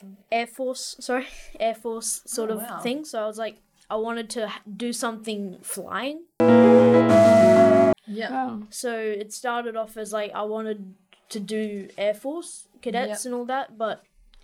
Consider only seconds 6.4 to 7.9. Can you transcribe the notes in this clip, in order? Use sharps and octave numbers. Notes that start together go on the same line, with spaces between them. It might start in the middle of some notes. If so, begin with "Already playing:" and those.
Already playing: A#2 E4 B4
A#3
G#4
A#2
E4
G#2 E5
A#3
F#3
C#4